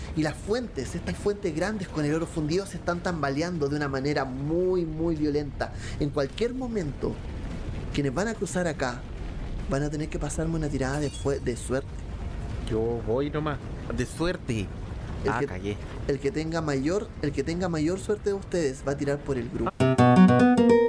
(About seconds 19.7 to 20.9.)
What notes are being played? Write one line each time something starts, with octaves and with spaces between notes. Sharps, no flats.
C3
B2
F#3
B2
B3
A#3
A#4